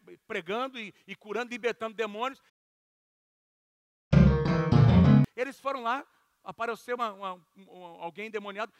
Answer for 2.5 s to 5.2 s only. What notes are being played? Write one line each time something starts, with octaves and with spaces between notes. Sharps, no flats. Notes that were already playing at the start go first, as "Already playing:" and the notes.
C#2 F3 G3
D#3
D#3 E3
A#2 D3 E3
F2 F#3 G3
C#3 G#3 A3 B3